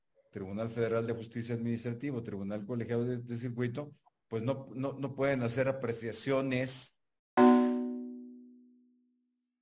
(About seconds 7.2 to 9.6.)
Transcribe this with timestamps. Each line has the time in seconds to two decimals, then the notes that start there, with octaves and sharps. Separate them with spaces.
7.37 B3 D#4 F#4 D5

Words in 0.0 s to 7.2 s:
Tribunal Federal de Justicia Administrativa, Tribunal Colegiado de, Circuito, pues no, no, pueden hacer apreciaciones